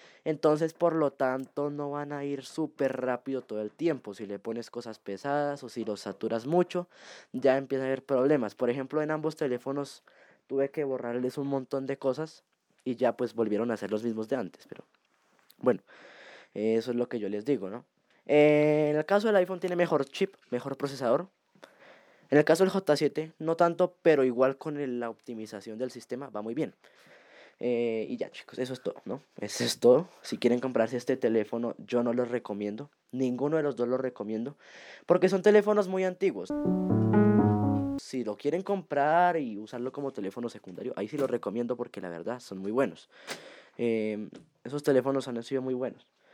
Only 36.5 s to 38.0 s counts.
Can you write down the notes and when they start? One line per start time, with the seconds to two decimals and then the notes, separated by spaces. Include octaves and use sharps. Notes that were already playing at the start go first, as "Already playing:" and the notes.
Already playing: D4
36.65 F#3
36.90 A2
37.13 G#3
37.38 G#2
37.63 C#4